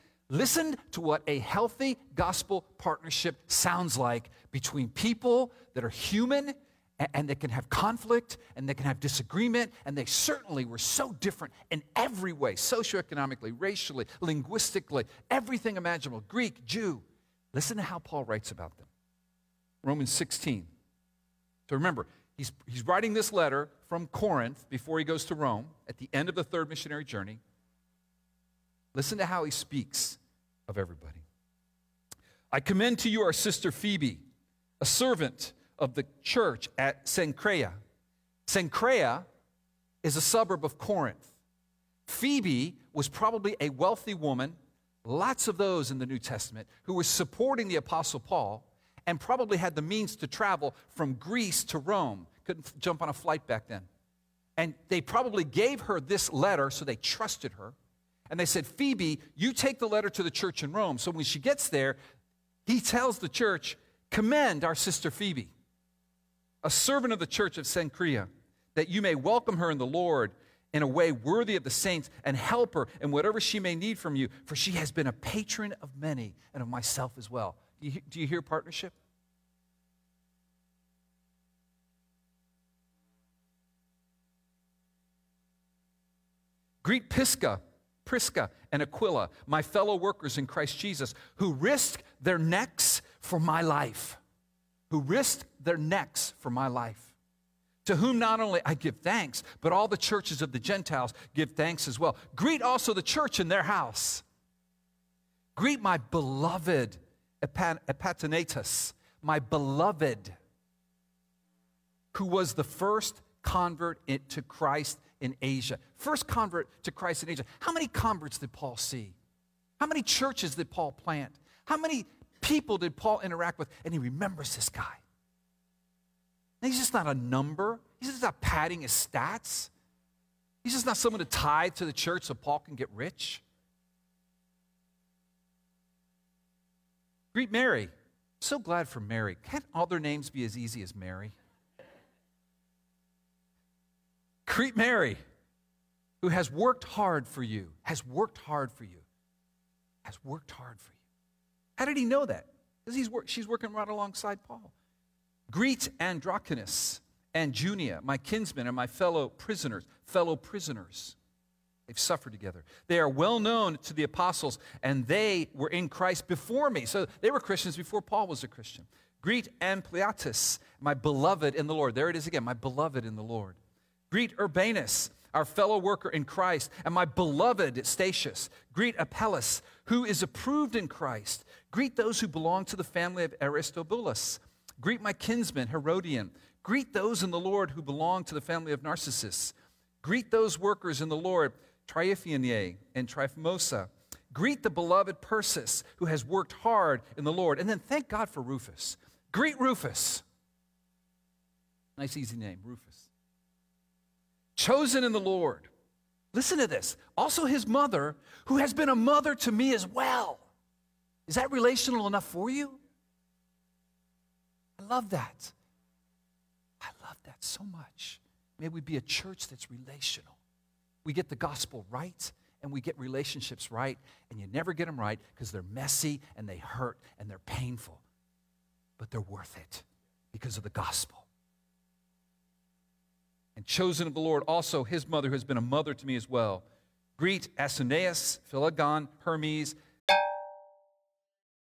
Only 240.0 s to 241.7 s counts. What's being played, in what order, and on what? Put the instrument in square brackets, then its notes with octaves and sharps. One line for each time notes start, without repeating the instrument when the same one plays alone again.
[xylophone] D5 G5 G#5 A#5 G6 D#7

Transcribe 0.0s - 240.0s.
listen to what a healthy gospel partnership sounds like between people that are human and, and that can have conflict and they can have disagreement. And they certainly were so different in every way socioeconomically, racially, linguistically, everything imaginable Greek, Jew. Listen to how Paul writes about them. Romans 16. So remember, he's, he's writing this letter from Corinth before he goes to Rome at the end of the third missionary journey. Listen to how he speaks of everybody. I commend to you our sister Phoebe, a servant of the church at Cenchrea. Cenchrea is a suburb of Corinth. Phoebe was probably a wealthy woman, lots of those in the New Testament, who was supporting the Apostle Paul and probably had the means to travel from Greece to Rome. Couldn't jump on a flight back then. And they probably gave her this letter, so they trusted her. And they said, Phoebe, you take the letter to the church in Rome. So when she gets there, he tells the church, commend our sister Phoebe, a servant of the church of Cenchrea, that you may welcome her in the Lord in a way worthy of the saints and help her in whatever she may need from you, for she has been a patron of many and of myself as well. Do you, do you hear partnership? Greet Pisca, Prisca, and Aquila, my fellow workers in Christ Jesus, who risked their necks for my life. Who risked their necks for my life. To whom not only I give thanks, but all the churches of the Gentiles give thanks as well. Greet also the church in their house. Greet my beloved Epaphratus, my beloved, who was the first convert to Christ in Asia. First convert to Christ in Asia. How many converts did Paul see? How many churches did Paul plant? How many people did Paul interact with? And he remembers this guy. And he's just not a number, he's just not padding his stats. He's just not someone to tithe to the church so Paul can get rich. Greet Mary. So glad for Mary. Can't all their names be as easy as Mary? Greet Mary, who has worked hard for you, has worked hard for you, has worked hard for you. How did he know that? Because work, she's working right alongside Paul. Greet Andronicus and Junia, my kinsmen and my fellow prisoners, fellow prisoners. They've suffered together. They are well known to the apostles, and they were in Christ before me. So they were Christians before Paul was a Christian. Greet Ampliatus, my beloved in the Lord. There it is again, my beloved in the Lord. Greet Urbanus, our fellow worker in Christ, and my beloved Stachys. Greet Apelles, who is approved in Christ. Greet those who belong to the family of Aristobulus. Greet my kinsman Herodion. Greet those in the Lord who belong to the family of Narcissus. Greet those workers in the Lord, Tryphaena and Tryphosa. Greet the beloved Persis, who has worked hard in the Lord. And then thank God for Rufus. Greet Rufus. Nice, easy name, Rufus. Chosen in the Lord. Listen to this. Also, his mother, who has been a mother to me as well. Is that relational enough for you? I love that. I love that so much. May we be a church that's relational. We get the gospel right and we get relationships right, and you never get them right because they're messy and they hurt and they're painful. But they're worth it because of the gospel. And chosen of the Lord, also his mother, who has been a mother to me as well. Greet Asinaeus, Phlegon, Hermes,